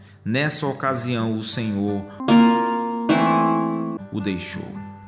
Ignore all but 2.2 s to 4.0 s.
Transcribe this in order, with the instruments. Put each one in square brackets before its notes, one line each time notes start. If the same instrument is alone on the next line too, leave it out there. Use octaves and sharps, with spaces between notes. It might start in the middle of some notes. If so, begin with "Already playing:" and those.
Already playing: [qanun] C4
A#3 F4 A#4
E3 A3 C4 E4